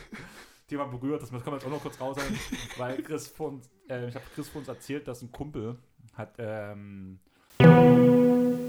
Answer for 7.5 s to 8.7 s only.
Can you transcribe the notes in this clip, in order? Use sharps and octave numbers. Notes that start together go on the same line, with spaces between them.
C3 E3 B3